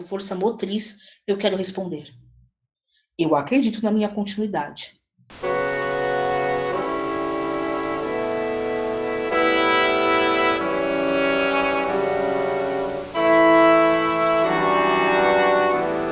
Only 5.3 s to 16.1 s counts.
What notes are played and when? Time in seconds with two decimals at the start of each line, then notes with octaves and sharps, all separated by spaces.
5.42 C#3 F#3 B3 F#4
6.71 D3 G3 C#4 E4
7.99 B2 A3 E4
9.29 A2 G3 B3 E4
10.58 F#2 E3 G3 C#4
11.87 F#2 C#3 G3 D4 F#4
13.15 E3 A3 E4
14.44 F#2 E3 G3 D4 F#4
15.73 A2 E3 G3 B3 D4